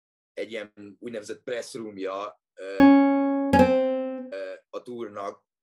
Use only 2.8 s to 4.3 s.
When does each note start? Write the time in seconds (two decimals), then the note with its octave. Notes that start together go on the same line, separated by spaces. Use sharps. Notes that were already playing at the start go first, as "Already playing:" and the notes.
Already playing: C#4
3.53 C#4
3.59 C4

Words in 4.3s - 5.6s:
a túrnak,